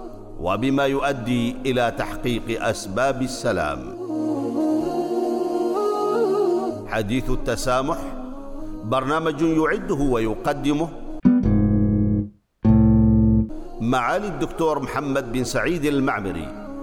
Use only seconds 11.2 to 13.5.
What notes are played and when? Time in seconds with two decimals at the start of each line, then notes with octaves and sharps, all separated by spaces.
11.25 G3 B3
11.43 F1 G#2
12.65 C2 A2